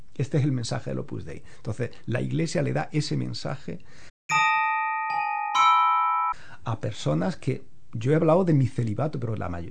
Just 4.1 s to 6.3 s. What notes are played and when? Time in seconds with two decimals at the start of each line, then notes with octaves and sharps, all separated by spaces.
4.29 A5 D#6 A#6 D7 D#7
5.10 G#5
5.55 B5 C6 E6 C#7 D7